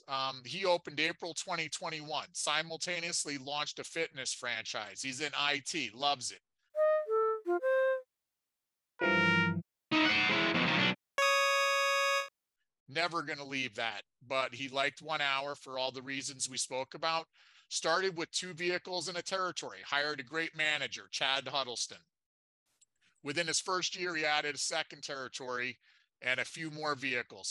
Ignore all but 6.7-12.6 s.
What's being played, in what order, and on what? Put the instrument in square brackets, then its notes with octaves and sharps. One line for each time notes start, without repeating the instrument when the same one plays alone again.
[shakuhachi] D#5
A4
F4
C5
[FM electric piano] G2 E3 F3 [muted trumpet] A#4
[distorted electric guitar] D#4 E4
C5 F#5
G#3 E4
F2 B2
D#3 F3
B1 D4
[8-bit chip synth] C#5 D#6